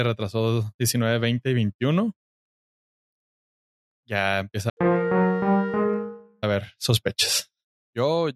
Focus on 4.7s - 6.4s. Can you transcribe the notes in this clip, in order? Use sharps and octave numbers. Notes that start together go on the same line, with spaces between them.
F3 A#4
F#3
G3
G#3